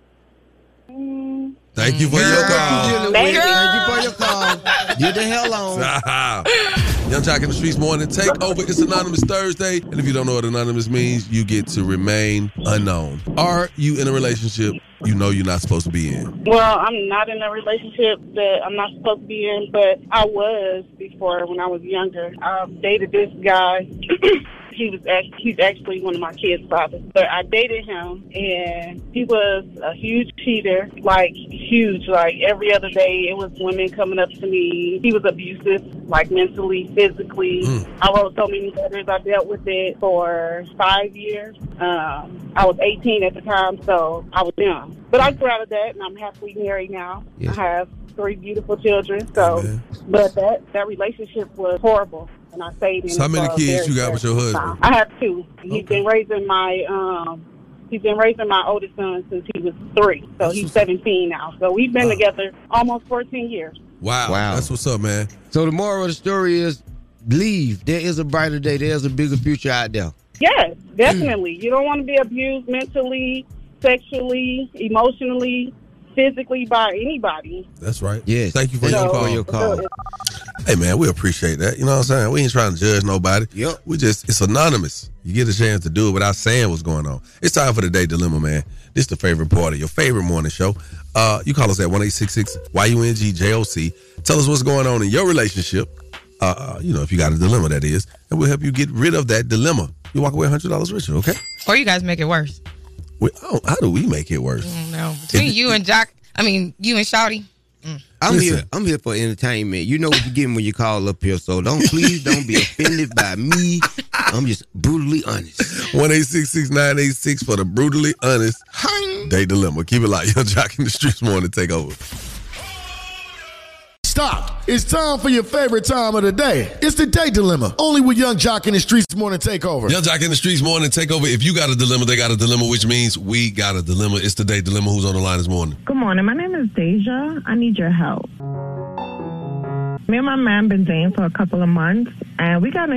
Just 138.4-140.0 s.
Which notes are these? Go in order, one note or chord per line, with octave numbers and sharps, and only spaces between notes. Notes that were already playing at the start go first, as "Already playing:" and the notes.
Already playing: C#3
F#2
F#2
B3 A5
E3
C#3
C#3